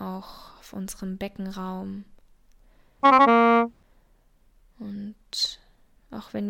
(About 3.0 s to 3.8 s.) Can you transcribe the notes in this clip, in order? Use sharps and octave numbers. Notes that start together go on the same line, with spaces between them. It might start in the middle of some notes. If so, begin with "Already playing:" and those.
C#4
C4
C#4
A#3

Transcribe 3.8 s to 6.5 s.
Und auch wenn